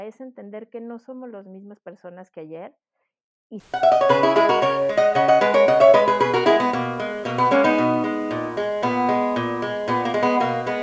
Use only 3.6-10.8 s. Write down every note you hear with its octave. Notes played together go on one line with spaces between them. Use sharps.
F#5
E5
D#5
C#5
C#3 G#4 B4
E4 G#4
G#3 E4 G#4
F#4 A#4
C#3 A#4 C#5
G#3
D#5 F#5
C#3 D#5 F#5
D#5 F#5
G#3 B4 D#5
A#4 C#5
C#3 D#5 F#5
C#5 E5
G#3 B4 D#5
G#4 B4
B2 G#4 B4
F#4 A#4
G#3 E4 G#4
B3
B2 A#3
G#3
B2 A#3
B3
G#3 A#3 C#4
B3 D#4
B2
G#3
A#2
G#3
A#2 B3
G#3
A#2
G#3
A#2 B3
A#3
G#3
B3
B2 A#3
G#3 B3